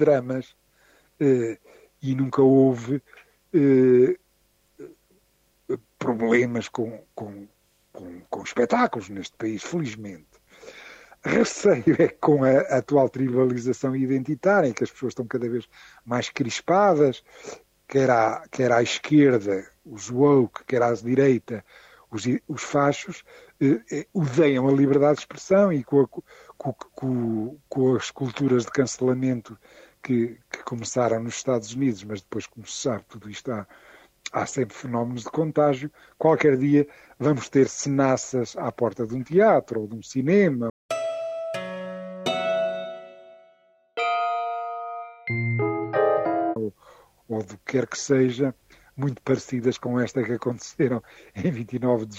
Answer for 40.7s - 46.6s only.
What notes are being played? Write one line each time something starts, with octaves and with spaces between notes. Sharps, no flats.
E5
F#3
E5 F#5
A#4 F5 D#6 D7
A#2 C7
E4 G#4
G#4 A4 C5 D5 D#5 G5
E4 F5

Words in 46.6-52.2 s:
ou, ou do que quer que seja, muito parecidas com esta que aconteceram em 29 de